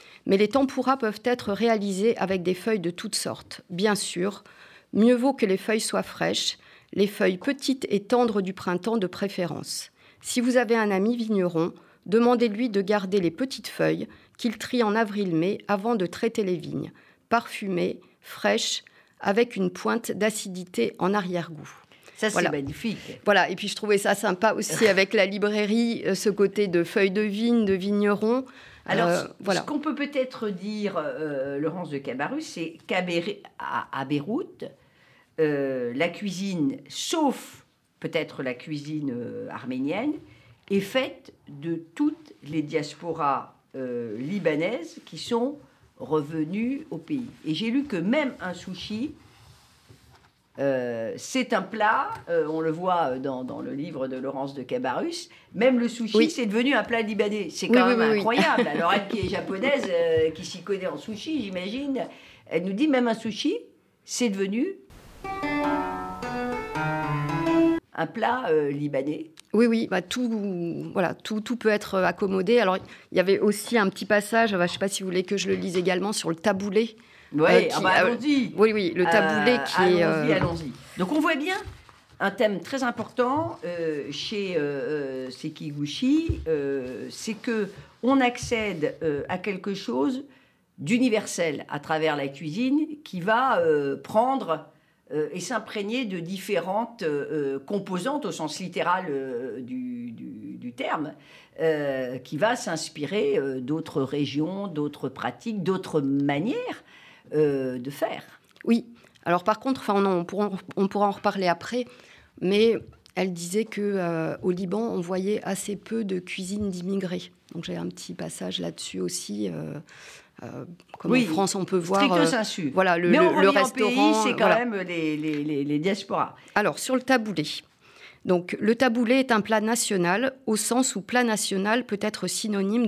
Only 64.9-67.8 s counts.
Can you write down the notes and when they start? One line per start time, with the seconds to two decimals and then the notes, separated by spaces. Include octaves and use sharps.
65.24 G4
65.43 D4
65.64 F#2
66.22 B3
66.52 A4
66.75 D#3
67.03 D3
67.29 E3
67.46 E4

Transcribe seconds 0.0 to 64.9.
Mais les tempuras peuvent être réalisés avec des feuilles de toutes sortes. Bien sûr, mieux vaut que les feuilles soient fraîches, les feuilles petites et tendres du printemps de préférence. Si vous avez un ami vigneron, demandez-lui de garder les petites feuilles qu'il trie en avril-mai avant de traiter les vignes, parfumées, fraîches, avec une pointe d'acidité en arrière-goût. Ça, c'est magnifique. Voilà, et puis je trouvais ça sympa aussi avec la librairie, euh, ce côté de feuilles de vigne, de vignerons. Alors, euh, voilà. ce qu'on peut peut-être dire, euh, Laurence de Cabarrus, c'est qu'à Beyrouth, la cuisine, sauf peut-être la cuisine arménienne, est faite de toutes les diasporas euh, libanaises qui sont revenues au pays. Et j'ai lu que même un sushi, euh, c'est un plat, euh, on le voit dans, dans, le livre de Laurence de Cabarrus, même le sushi, c'est devenu un plat libanais. C'est quand même incroyable. Alors elle qui est japonaise, qui s'y connaît en sushi, j'imagine, elle nous dit même un sushi, c'est devenu